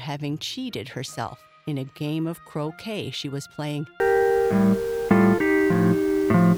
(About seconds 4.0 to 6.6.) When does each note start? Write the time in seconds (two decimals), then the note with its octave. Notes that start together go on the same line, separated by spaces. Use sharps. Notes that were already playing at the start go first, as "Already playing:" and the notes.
Already playing: G4 A#4
4.51 A2 G3
5.11 A2 G3 F4 A4
5.40 D#4 G4
5.70 A2 F3
6.30 A2 F3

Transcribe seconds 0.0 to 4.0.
having cheated herself in a game of croquet she was playing